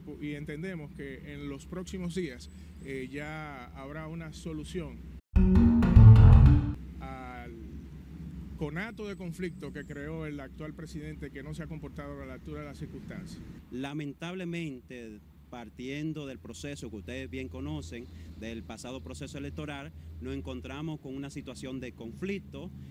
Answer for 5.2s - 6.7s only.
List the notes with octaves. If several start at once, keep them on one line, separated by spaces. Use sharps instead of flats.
F#3
D#2
F3
A2
F1
D2
D4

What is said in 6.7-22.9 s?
al conato de conflicto que creó el actual presidente que no se ha comportado a la altura de las circunstancias. Lamentablemente, partiendo del proceso que ustedes bien conocen, del pasado proceso electoral, nos encontramos con una situación de conflicto